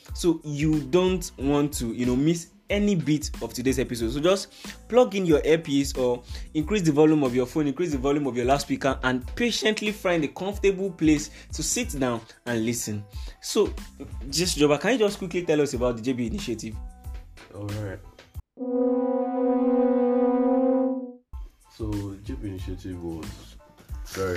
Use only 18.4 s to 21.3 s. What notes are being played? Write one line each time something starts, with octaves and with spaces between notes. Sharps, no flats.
B3 C4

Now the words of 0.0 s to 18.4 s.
So you don't want to you know miss any bit of today's episode. So just plug in your earpiece or increase the volume of your phone, increase the volume of your loudspeaker, and patiently find a comfortable place to sit down and listen. So, Jesujoba, can you just quickly tell us about the JB initiative? All right.